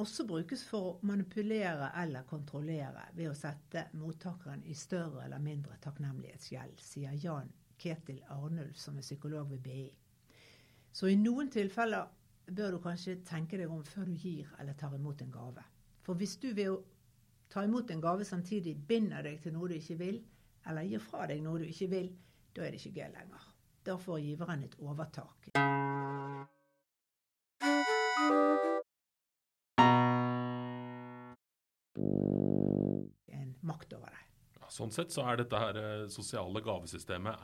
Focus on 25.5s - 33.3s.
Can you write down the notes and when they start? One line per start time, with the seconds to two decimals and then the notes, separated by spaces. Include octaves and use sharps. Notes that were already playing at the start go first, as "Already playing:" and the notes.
25.55 C#3
27.62 D4 F#5 B5
27.87 A4
28.17 D4 D#6
28.30 G4 B4 D5
28.63 E4
29.78 B2 A#5
31.97 G1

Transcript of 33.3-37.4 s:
en makt over deg. Sånn sett så er dette her eh, sosiale gavesystemet